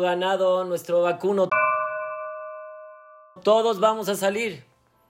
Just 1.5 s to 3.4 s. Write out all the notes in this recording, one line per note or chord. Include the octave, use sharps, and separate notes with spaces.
D#5 C6 D6 F#6 D7 E7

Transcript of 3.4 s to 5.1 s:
todos vamos a salir.